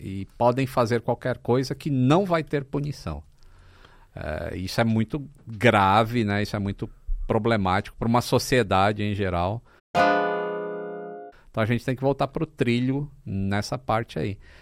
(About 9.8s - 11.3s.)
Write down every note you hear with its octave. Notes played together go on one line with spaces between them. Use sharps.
F3 G#3 B3 D4 F5